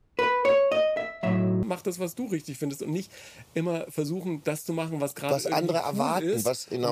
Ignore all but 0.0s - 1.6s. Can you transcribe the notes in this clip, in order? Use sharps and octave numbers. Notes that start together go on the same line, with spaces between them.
B4
C#5
D#5
E5
B1 A2 F#3 E5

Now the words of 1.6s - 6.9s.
Mach das, was du richtig findest und nicht immer versuchen, das zu machen, was gerade Was andere cool erwarten, ist, was- genau.